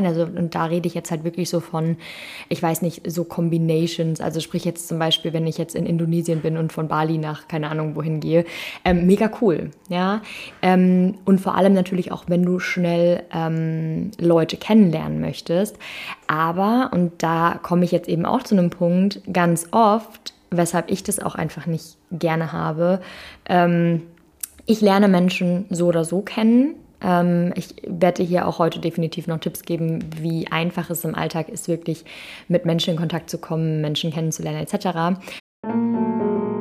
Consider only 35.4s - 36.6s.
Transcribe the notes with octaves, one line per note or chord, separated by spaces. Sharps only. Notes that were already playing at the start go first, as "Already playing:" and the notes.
A3
A#2 A#3
F#3 A3
F#3 G#3
G#3
A#2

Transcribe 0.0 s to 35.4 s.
Also, und da rede ich jetzt halt wirklich so von, ich weiß nicht, so Combinations. Also sprich jetzt zum Beispiel, wenn ich jetzt in Indonesien bin und von Bali nach keine Ahnung wohin gehe, ähm, mega cool, ja. Ähm, und vor allem natürlich auch, wenn du schnell ähm, Leute Leute kennenlernen möchtest. Aber, und da komme ich jetzt eben auch zu einem Punkt, ganz oft, weshalb ich das auch einfach nicht gerne habe, ähm, ich lerne Menschen so oder so kennen ich werde hier auch heute definitiv noch Tipps geben, wie einfach es im Alltag ist, wirklich mit Menschen in Kontakt zu kommen, Menschen kennenzulernen etc.